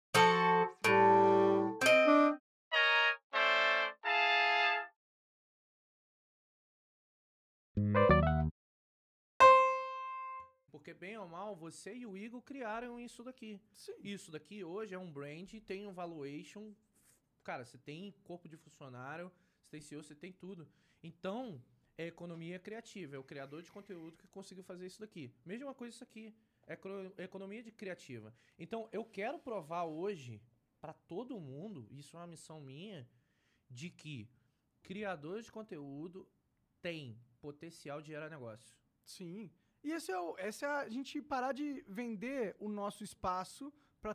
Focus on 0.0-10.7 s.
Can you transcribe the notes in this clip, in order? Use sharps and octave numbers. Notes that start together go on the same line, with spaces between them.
F3 F#4 A4
A2 G3
C4 D#5
D4
A#4 C#5 D#5 G#5 A#5
A3 C#4 C5 D5 E5
E4 G#4 F5 A5
G#2
B4 C5 D5
D#2 F#3 D5
E5 F#5
C5